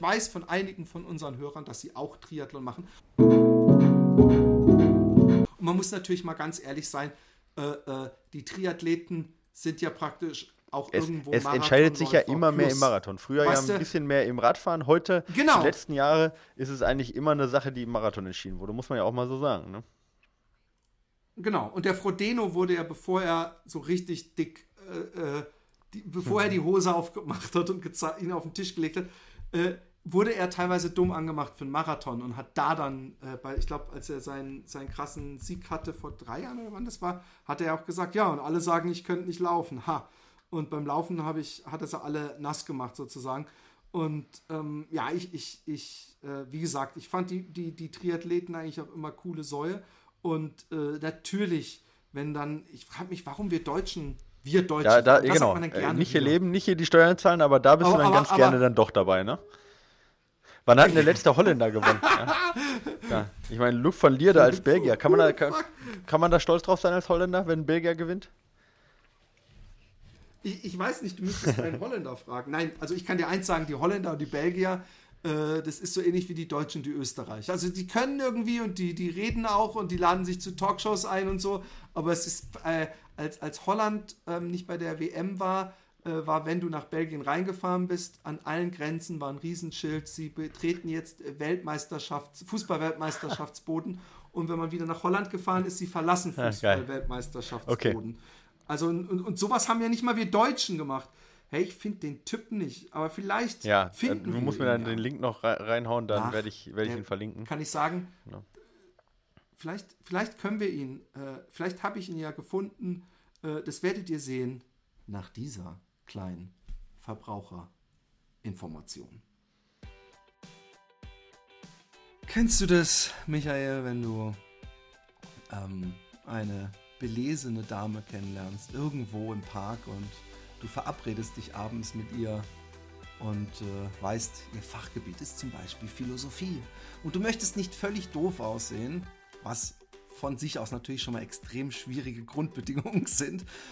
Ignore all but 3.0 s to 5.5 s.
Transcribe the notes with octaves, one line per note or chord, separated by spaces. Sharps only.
B2 A3 E4
C#3 F#3 B3
C#2 B2 G#3
G#2 E3 B3 F#4
B2 F#3 A3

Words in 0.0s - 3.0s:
weiß von einigen von unseren Hörern, dass sie auch Triathlon machen.